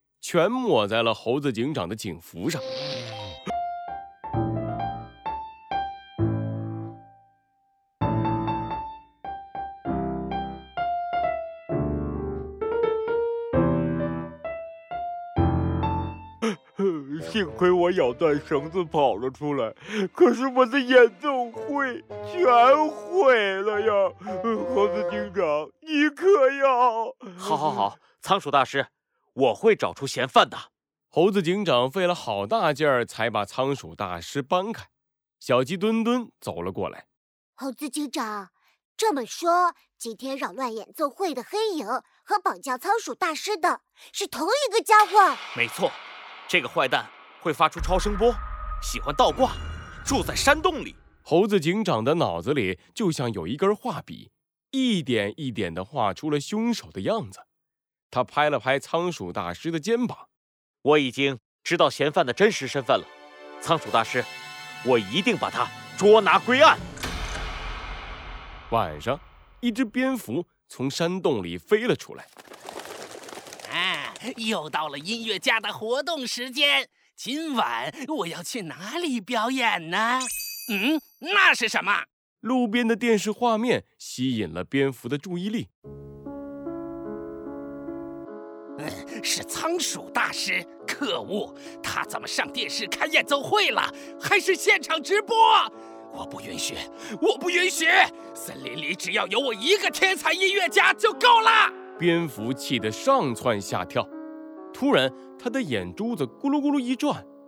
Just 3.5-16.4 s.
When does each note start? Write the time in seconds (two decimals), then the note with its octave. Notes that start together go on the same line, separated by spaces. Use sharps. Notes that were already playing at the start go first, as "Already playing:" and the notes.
Already playing: F5
3.88 G5
4.24 A5
4.33 A#1 A2 E3 G5
4.56 E5
4.68 F5
4.79 G5
5.26 A5
5.71 G5
6.18 A1 A2 E3
8.01 A#1 A2 E3 A5
8.25 A5
8.47 A5
8.71 A5
9.25 G5
9.55 G5
9.85 C2 C3 E3 F5
10.31 G5
10.77 F5
11.13 F5
11.23 E5
11.69 E1 D2 D3 F3 E5
12.15 G4
12.61 A4
12.72 A#4
12.83 A4
13.08 A#4
13.53 E2 C3 E3 C5
14.00 D5
14.44 E5
14.91 F5
15.36 F1 F2 E3 G5
15.83 A5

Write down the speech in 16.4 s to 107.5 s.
幸亏我咬断绳子跑了出来，可是我的演奏会全毁了呀！猴子警长，你可要……好，好，好，仓鼠大师，我会找出嫌犯的。猴子警长费了好大劲儿才把仓鼠大师搬开。小鸡墩墩走了过来。猴子警长，这么说，今天扰乱演奏会的黑影和绑架仓鼠大师的是同一个家伙？没错，这个坏蛋会发出超声波，喜欢倒挂，住在山洞里。猴子警长的脑子里就像有一根画笔，一点一点地画出了凶手的样子。他拍了拍仓鼠大师的肩膀：“我已经知道嫌犯的真实身份了，仓鼠大师，我一定把他捉拿归案。”晚上，一只蝙蝠从山洞里飞了出来。啊，又到了音乐家的活动时间。今晚我要去哪里表演呢？嗯，那是什么？路边的电视画面吸引了蝙蝠的注意力。嗯，是仓鼠大师。可恶，他怎么上电视开演奏会了？还是现场直播？我不允许！我不允许！森林里只要有我一个天才音乐家就够了。蝙蝠气得上蹿下跳，突然，他的眼珠子咕噜咕噜一转，